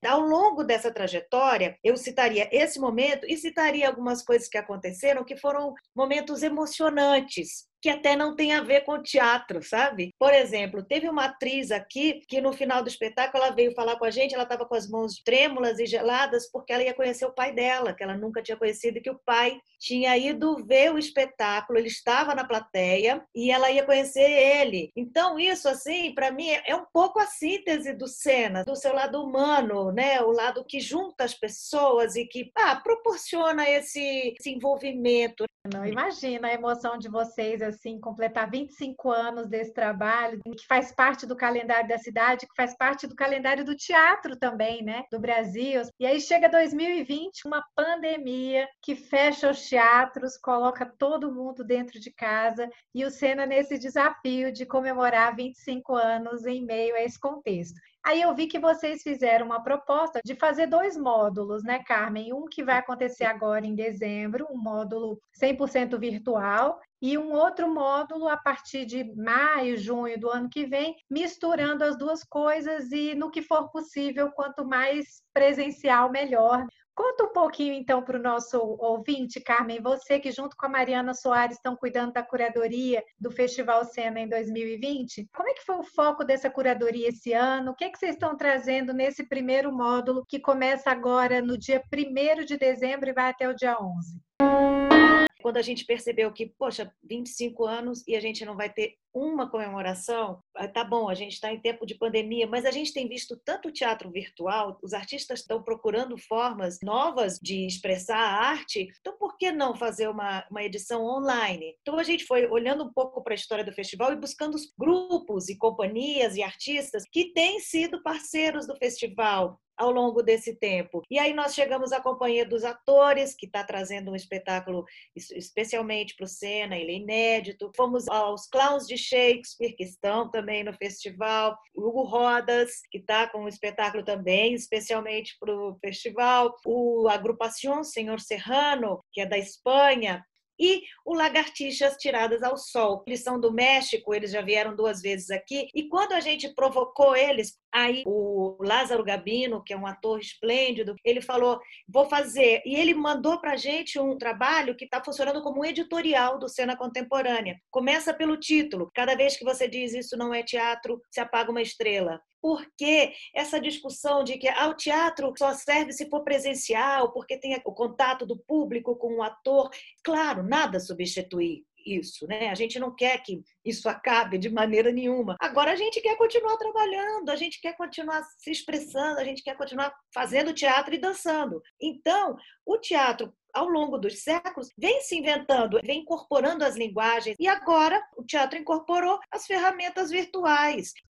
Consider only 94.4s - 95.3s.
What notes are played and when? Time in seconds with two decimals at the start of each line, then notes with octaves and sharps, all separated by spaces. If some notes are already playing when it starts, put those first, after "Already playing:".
Already playing: C#4
94.91 D#4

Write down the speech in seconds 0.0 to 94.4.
Ao longo dessa trajetória, eu citaria esse momento e citaria algumas coisas que aconteceram que foram momentos emocionantes que até não tem a ver com teatro, sabe? Por exemplo, teve uma atriz aqui que no final do espetáculo ela veio falar com a gente, ela estava com as mãos trêmulas e geladas porque ela ia conhecer o pai dela, que ela nunca tinha conhecido, e que o pai tinha ido ver o espetáculo, ele estava na plateia e ela ia conhecer ele. Então, isso, assim, para mim é um pouco a síntese do Senna, do seu lado humano, né? O lado que junta as pessoas e que ah, proporciona esse, esse envolvimento. Não imagina a emoção de vocês assim, completar 25 anos desse trabalho, que faz parte do calendário da cidade, que faz parte do calendário do teatro também, né, do Brasil. E aí chega 2020, uma pandemia que fecha os teatros, coloca todo mundo dentro de casa e o Senna nesse desafio de comemorar 25 anos em meio a esse contexto. Aí eu vi que vocês fizeram uma proposta de fazer dois módulos, né, Carmen? Um que vai acontecer agora em dezembro, um módulo 100% virtual, e um outro módulo a partir de maio, junho do ano que vem, misturando as duas coisas e no que for possível, quanto mais presencial, melhor. Conta um pouquinho então para o nosso ouvinte, Carmen, você que junto com a Mariana Soares estão cuidando da curadoria do Festival Cena em 2020. Como é que foi o foco dessa curadoria esse ano? O que, é que vocês estão trazendo nesse primeiro módulo que começa agora no dia 1 de dezembro e vai até o dia 11?